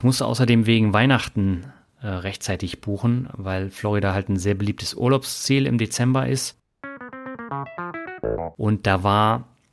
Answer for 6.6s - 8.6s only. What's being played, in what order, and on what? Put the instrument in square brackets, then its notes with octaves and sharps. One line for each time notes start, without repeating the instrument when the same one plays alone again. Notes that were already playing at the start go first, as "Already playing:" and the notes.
[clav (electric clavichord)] C#4
B3
C4
C4
A#3
C#3
E5
F3
E4
F#4
A1
E2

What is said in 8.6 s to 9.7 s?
Und da war